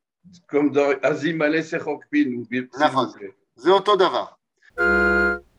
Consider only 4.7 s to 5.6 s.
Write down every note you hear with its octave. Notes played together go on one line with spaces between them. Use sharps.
C2 F4 G#4 B4 F5 F6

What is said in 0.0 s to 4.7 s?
comme dans Azim Ale Sechokpin. Zéoto Davar.